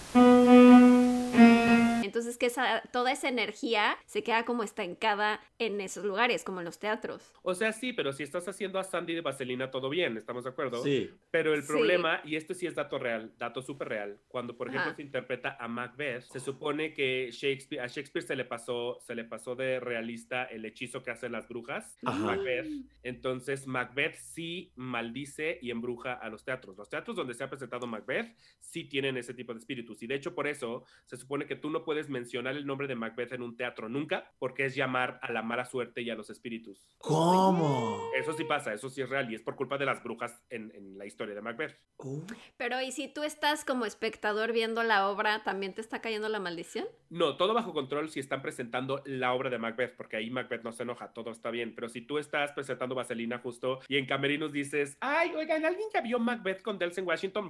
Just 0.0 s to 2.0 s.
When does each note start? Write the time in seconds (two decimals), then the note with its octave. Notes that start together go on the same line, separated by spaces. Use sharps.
0.15 B3
0.44 B3
1.34 A#3